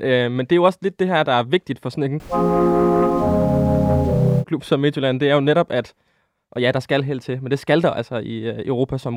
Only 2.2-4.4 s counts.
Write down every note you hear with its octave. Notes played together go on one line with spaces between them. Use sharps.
F3 A#3 C#4 F4 G#4
E2 C#3 F3 G#3 C#4
C3 E3 G3